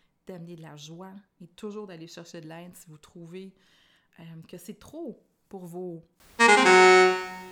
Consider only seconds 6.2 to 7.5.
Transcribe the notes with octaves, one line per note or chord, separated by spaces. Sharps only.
A#3
G#3
C4
F#3